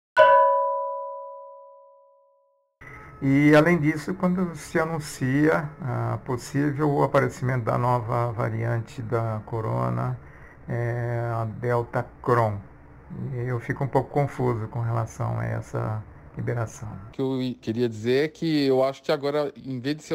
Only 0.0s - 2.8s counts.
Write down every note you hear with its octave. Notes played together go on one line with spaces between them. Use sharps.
C#5 D#5 B5 F#6